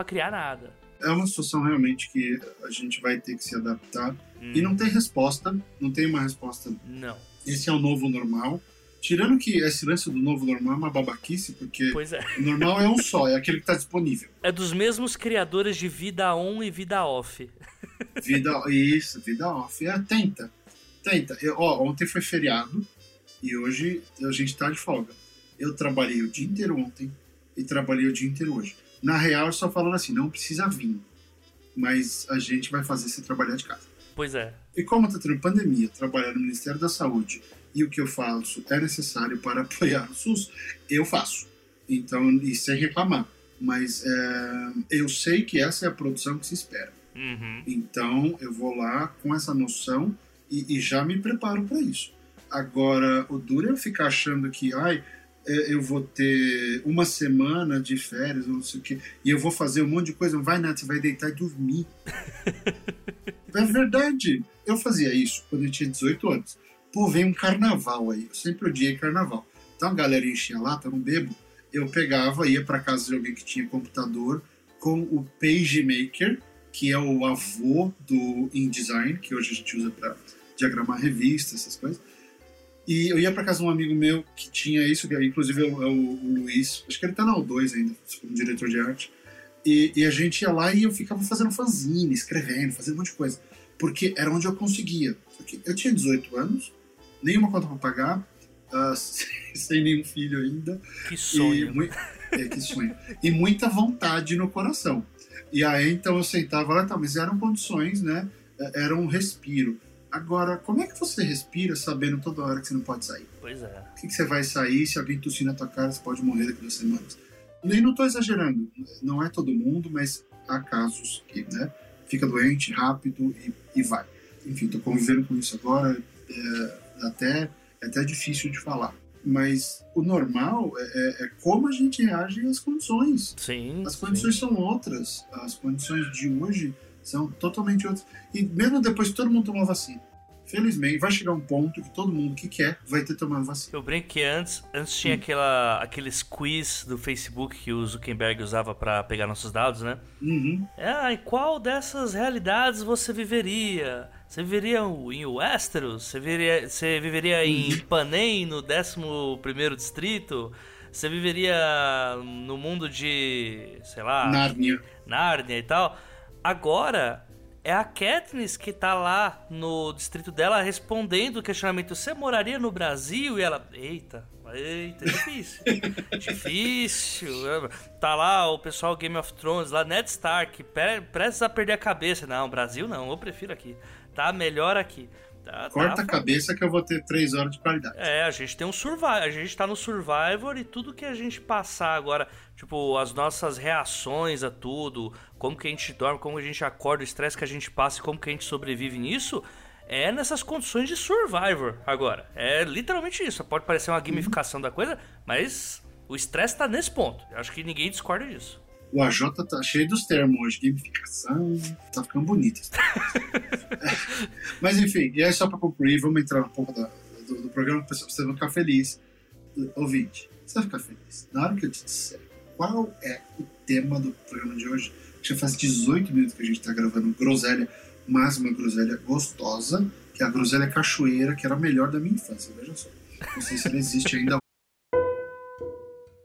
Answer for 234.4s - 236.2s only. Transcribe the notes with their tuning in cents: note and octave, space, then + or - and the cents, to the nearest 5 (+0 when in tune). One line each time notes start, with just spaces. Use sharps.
B4 +25
B4 -20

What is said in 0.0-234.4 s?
criar nada. É uma situação realmente que a gente vai ter que se adaptar. Hum. E não tem resposta, não tem uma resposta. Não. Esse é o novo normal. Tirando que esse lance do novo normal é uma babaquice, porque é. o normal é um só, é aquele que está disponível. É dos mesmos criadores de vida on e vida off. Vida, isso, vida off. É, tenta. Tenta. Eu, ó, ontem foi feriado e hoje a gente está de folga. Eu trabalhei o dia inteiro ontem e trabalhei o dia inteiro hoje. Na real, só falando assim, não precisa vir. Mas a gente vai fazer você trabalhar de casa. Pois é. E como está tendo pandemia, trabalhar no Ministério da Saúde e o que eu faço é necessário para apoiar o SUS, eu faço. Então, e sem reclamar. Mas é, eu sei que essa é a produção que se espera. Uhum. Então, eu vou lá com essa noção e, e já me preparo para isso. Agora, o duro é ficar achando que, ai, eu vou ter uma semana de férias, não sei o quê, e eu vou fazer um monte de coisa, não vai nada, você vai deitar e dormir. é verdade. Eu fazia isso quando eu tinha 18 anos. pô, vem um carnaval aí. Eu sempre odiei carnaval. Então a galera enchia lá, tava um bebo. Eu pegava, ia para casa de alguém que tinha computador com o PageMaker, que é o avô do InDesign, que hoje a gente usa para diagramar revistas, essas coisas. E eu ia para casa de um amigo meu que tinha isso, que inclusive é o, é o, Luiz, acho que ele tá na O2 ainda, como diretor de arte. E, e, a gente ia lá e eu ficava fazendo fanzine, escrevendo, fazendo um monte de coisa. Porque era onde eu conseguia. Eu tinha 18 anos, nenhuma conta para pagar, uh, sem nenhum filho ainda. Que sonho. E, é, que sonho. E muita vontade no coração. E aí então eu sentava lá, tá, mas eram condições, né? É, era um respiro. Agora, como é que você respira sabendo toda hora que você não pode sair? Pois é. O que, que você vai sair? Se alguém tossir na tua cara, você pode morrer daqui a duas semanas. E não estou exagerando, não é todo mundo, mas há casos que né, fica doente rápido e, e vai. Enfim, estou convivendo com isso agora, é, até, é até difícil de falar. Mas o normal é, é, é como a gente reage às condições. Sim. As condições sim. são outras. As condições de hoje são totalmente outras. E mesmo depois que todo mundo tomou vacina. Felizmente, vai chegar um ponto que todo mundo que quer vai ter tomado vacina. Eu brinco que antes, antes tinha hum. aquela, aqueles quiz do Facebook que o Zuckerberg usava para pegar nossos dados, né? Uhum. Ah, e qual dessas realidades você viveria? Você viveria em Westeros? Você viveria, você viveria uhum. em Panem, no 11 Distrito? Você viveria no mundo de, sei lá... Nárnia. Nárnia e tal? Agora, é a Katniss que tá lá no distrito dela respondendo o questionamento: você moraria no Brasil? E ela, eita, eita, difícil. difícil. Tá lá o pessoal Game of Thrones, lá Ned Stark, prestes a perder a cabeça. Não, Brasil não, eu prefiro aqui. Tá melhor aqui. Tá, Corta tá, a cabeça que eu vou ter três horas de qualidade. É, a gente tem um Survivor, a gente tá no Survivor e tudo que a gente passar agora, tipo, as nossas reações a tudo, como que a gente dorme, como a gente acorda, o estresse que a gente passa e como que a gente sobrevive nisso, é nessas condições de Survivor agora. É literalmente isso. Pode parecer uma gamificação uhum. da coisa, mas o estresse tá nesse ponto. Eu acho que ninguém discorda disso. O AJ tá cheio dos termos hoje, gamificação, tá ficando bonito. Mas enfim, e aí só para concluir, vamos entrar um pouco da, do, do, programa para você ficar feliz. Ouvinte, você vai ficar feliz. Na hora que eu te disser qual é o tema do programa de hoje, já faz 18 minutos que a gente está gravando groselha, mas uma groselha gostosa, que é a groselha cachoeira, que era a melhor da minha infância, veja só. Não sei se ela existe ainda